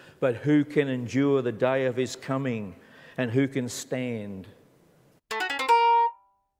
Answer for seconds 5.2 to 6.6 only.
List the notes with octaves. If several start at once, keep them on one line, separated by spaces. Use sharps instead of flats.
A3
F#4
C#4
C4
A#4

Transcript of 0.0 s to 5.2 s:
But who can endure the day of his coming, and who can stand